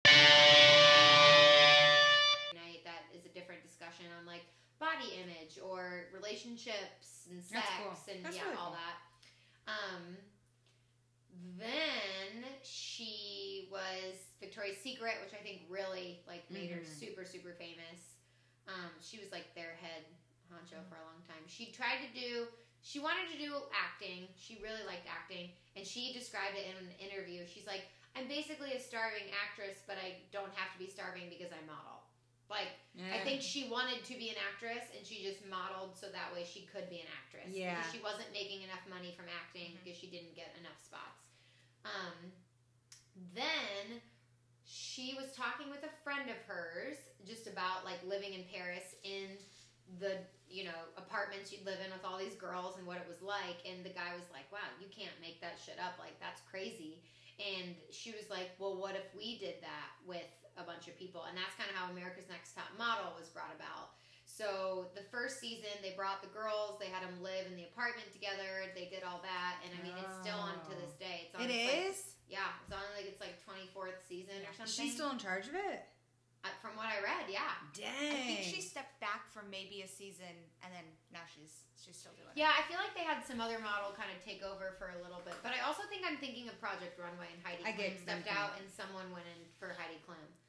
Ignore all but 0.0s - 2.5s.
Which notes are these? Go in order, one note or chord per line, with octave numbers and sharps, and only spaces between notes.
D5 F#5